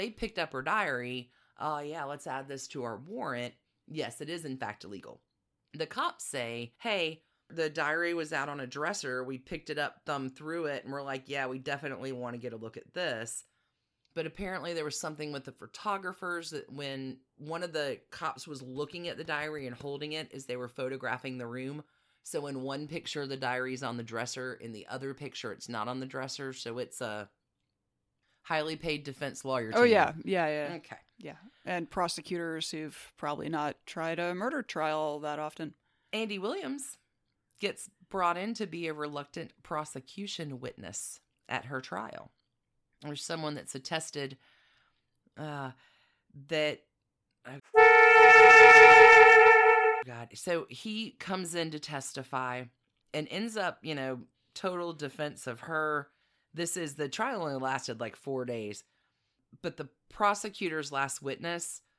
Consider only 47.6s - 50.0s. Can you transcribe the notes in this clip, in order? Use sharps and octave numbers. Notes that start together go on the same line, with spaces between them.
A4 A#4 F#5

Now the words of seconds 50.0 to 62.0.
God. So he comes in to testify and ends up, you know, total defense of her. This is the trial only lasted like four days. But the prosecutor's last witness